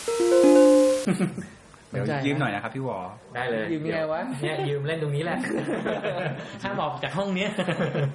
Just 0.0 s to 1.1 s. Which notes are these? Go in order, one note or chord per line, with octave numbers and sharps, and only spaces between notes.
A#4
F4
C5
D4
C5